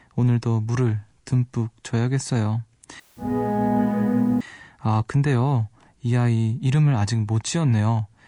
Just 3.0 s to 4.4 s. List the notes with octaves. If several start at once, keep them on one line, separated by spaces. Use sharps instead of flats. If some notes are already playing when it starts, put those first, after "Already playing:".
B1 A#2 G#3 B3